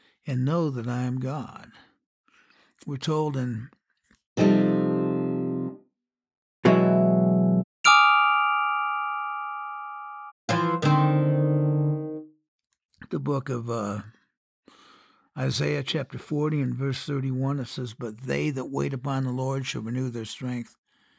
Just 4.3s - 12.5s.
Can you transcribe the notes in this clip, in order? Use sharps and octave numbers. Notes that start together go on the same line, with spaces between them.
C3 F3 G3 D#4 A4
B2 E3 F#3 G#3 E4
G#5 D6 D#6 F6 D7 F7
E3 F3 F4
D3 D#3 C4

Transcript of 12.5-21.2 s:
the book of uh, Isaiah, chapter 40, and verse 31, it says, But they that wait upon the Lord shall renew their strength.